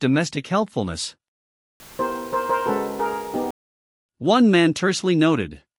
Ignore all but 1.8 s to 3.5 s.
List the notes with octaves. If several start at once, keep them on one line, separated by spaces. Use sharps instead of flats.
B3 E4 G4 A#4 C5
A#4 C5
A#4 C5
G#3 C#4 F#4 A4 B4
G#4 A#4
B3 D#4 G4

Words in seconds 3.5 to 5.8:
One man tersely noted,